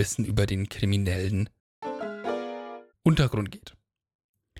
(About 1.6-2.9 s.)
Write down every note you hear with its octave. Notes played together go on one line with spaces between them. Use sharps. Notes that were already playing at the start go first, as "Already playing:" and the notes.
C4 D4 A4
G#3 E5 F6
B3 F4 G#4 A#4 D5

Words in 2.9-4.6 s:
Untergrund geht.